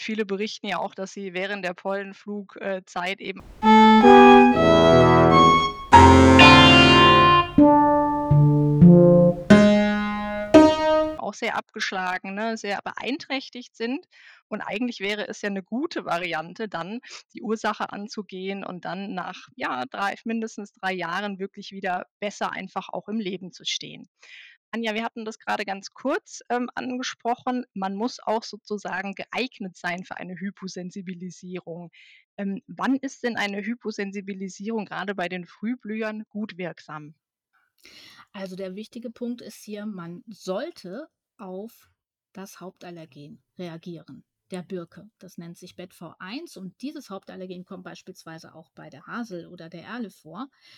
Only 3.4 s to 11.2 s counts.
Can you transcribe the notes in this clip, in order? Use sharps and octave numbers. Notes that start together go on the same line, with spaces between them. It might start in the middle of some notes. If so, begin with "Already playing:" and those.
A3 A4
B3 G4 G#5
A1 E2 E5
B2
G#1 C#6
F2 A2 C3 A#5
D3 F4
D4
D3
F3
G#3
D#4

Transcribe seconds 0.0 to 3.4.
viele berichten ja auch, dass sie während der Pollenflugzeit äh, eben